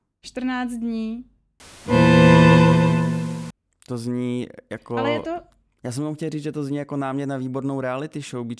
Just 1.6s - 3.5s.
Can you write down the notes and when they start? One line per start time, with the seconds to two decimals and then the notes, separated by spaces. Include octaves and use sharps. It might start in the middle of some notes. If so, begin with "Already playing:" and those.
1.87 E2 A#2 E3 B4 C5 A5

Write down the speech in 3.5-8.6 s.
To zní jako... Ale je to, já jsem vám chtěl říct, že to zní jako námět na výbornou reality show, být